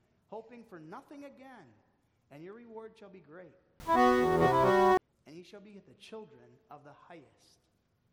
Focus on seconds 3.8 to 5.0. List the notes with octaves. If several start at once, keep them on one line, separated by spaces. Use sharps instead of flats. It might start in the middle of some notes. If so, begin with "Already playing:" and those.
E4
B3 F#4
E2
C3 F#4
E4
G3 F#4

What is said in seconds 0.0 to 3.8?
hoping for nothing again, and your reward shall be great,